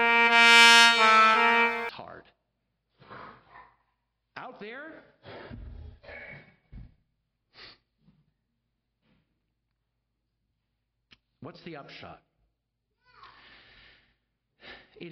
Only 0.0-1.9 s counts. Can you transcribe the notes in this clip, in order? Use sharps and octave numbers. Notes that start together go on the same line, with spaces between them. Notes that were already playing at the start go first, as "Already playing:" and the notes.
Already playing: A#3
A#3
A3
A#3